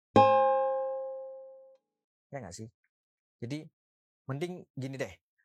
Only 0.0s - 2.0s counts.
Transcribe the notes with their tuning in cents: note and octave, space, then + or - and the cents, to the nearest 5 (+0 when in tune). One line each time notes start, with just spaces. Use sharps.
C5 +25 G#5 -25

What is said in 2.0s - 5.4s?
Ya nggak sih? Jadi mending gini deh.